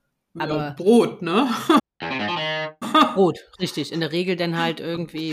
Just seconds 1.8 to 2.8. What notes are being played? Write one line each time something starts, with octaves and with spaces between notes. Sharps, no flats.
E2
C3
G#2
F3
D#3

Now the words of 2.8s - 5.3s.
Brot, richtig. In der Regel dann halt irgendwie.